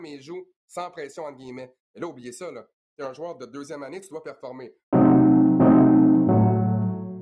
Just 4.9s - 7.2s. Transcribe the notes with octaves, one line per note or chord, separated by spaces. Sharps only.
C3 F#3 A3 C4 D#4
C3 F#3 A3 C4 D#4
A2 F#3 A3